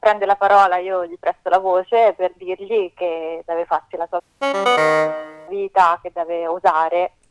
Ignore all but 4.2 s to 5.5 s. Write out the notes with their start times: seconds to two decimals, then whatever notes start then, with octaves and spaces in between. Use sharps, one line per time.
4.42 C#4
4.53 G3
4.65 B3
4.77 D#3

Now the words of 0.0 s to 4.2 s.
prende la parola, io gli presto la voce per dirgli che deve farsi la sua